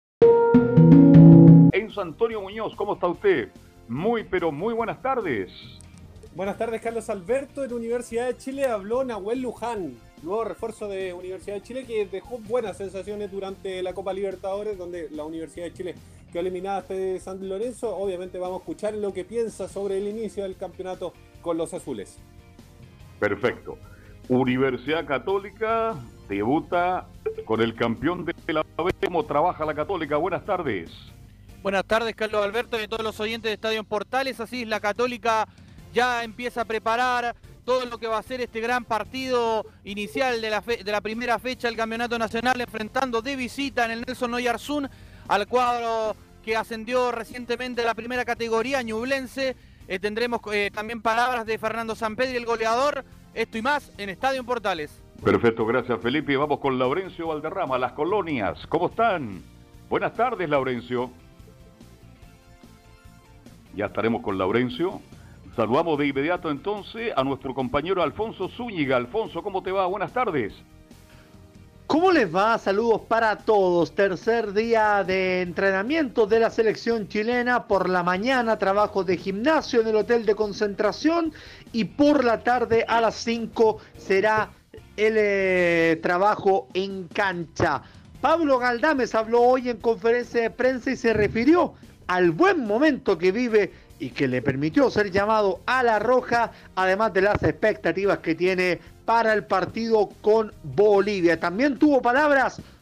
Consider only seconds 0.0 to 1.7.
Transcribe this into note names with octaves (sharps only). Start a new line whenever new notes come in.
A#4
B3
E3
C#4
E3
C3
E3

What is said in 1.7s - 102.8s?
Enzo Antonio Muñoz, ¿cómo está usted? Muy, pero muy buenas tardes. Buenas tardes, Carlos Alberto. En Universidad de Chile habló Nahuel Luján, nuevo refuerzo de Universidad de Chile que dejó buenas sensaciones durante la Copa Libertadores, donde la Universidad de Chile quedó eliminada de San Lorenzo. Obviamente vamos a escuchar lo que piensa sobre el inicio del campeonato con los azules. Perfecto. Universidad Católica debuta con el campeón de la B. ¿Cómo trabaja la Católica? Buenas tardes. Buenas tardes, Carlos Alberto y todos los oyentes de Estadio Portales. Así es, la Católica ya empieza a preparar todo lo que va a ser este gran partido inicial de la, de la primera fecha del Campeonato Nacional, enfrentando de visita en el Nelson Oyarzún al cuadro que ascendió recientemente a la primera categoría, Ñublense. Eh, tendremos eh, también palabras de Fernando Sampedri, el goleador. Esto y más en Estadio en Portales. Perfecto, gracias Felipe. Vamos con Laurencio Valderrama, las colonias. ¿Cómo están? Buenas tardes, Laurencio. Ya estaremos con Laurencio. Saludamos de inmediato entonces a nuestro compañero Alfonso Zúñiga. Alfonso, ¿cómo te va? Buenas tardes. ¿Cómo les va? Saludos para todos. Tercer día de entrenamiento de la selección chilena. Por la mañana trabajo de gimnasio en el hotel de concentración y por la tarde a las 5 será el eh, trabajo en cancha. Pablo Galdames habló hoy en conferencia de prensa y se refirió al buen momento que vive y que le permitió ser llamado a la roja, además de las expectativas que tiene para el partido con Bolivia. También tuvo palabras